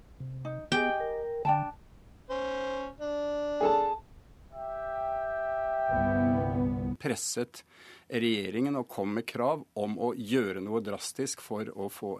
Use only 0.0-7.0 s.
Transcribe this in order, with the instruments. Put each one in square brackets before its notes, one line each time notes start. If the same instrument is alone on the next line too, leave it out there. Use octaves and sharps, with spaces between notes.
[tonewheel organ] C3
[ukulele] D#4
[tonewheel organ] B3 [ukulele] G4 G#4 D#5 [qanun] G5
[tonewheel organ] A#4
[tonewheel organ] D3 [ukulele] D4 G5 A5
[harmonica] C#4 C5
D4
[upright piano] G#4 A4 A5
[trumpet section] G4 E5 G5
[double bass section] G1 C2 B3